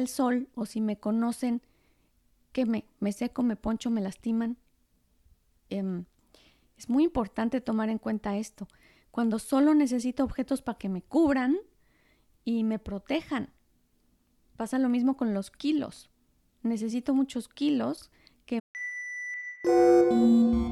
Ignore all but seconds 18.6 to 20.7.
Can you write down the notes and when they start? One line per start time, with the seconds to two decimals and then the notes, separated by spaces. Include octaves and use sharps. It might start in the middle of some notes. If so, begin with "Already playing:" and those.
18.75 B6
19.65 F4 B4 F#5
20.11 A#3
20.53 C#2